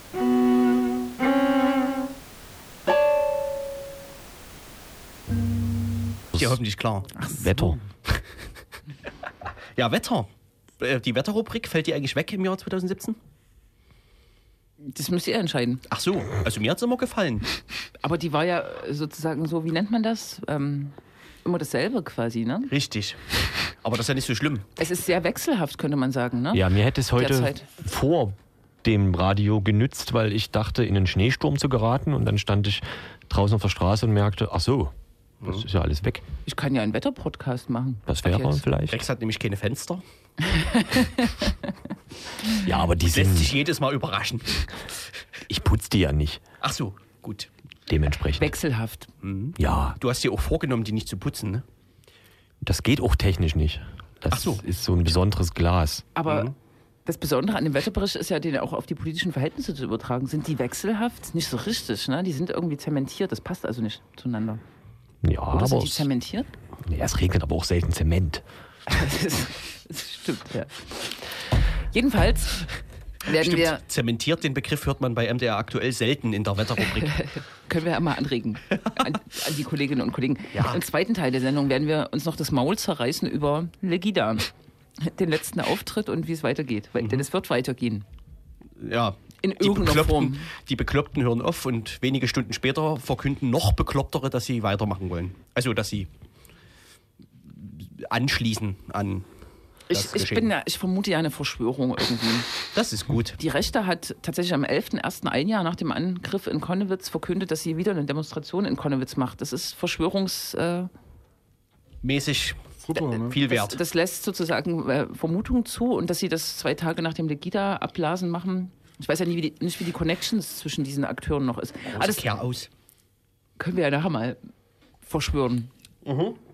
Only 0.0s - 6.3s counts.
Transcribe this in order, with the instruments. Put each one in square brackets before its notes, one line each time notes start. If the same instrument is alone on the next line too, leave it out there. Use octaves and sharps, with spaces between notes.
[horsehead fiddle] B3 F#4
C4 C#4
[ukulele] C#5 D5 A5
[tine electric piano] C#2 G2 A#3